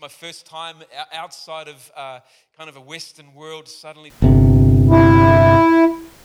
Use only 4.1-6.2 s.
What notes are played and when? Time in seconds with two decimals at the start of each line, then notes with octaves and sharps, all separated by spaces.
4.22 G1 C3
4.90 E4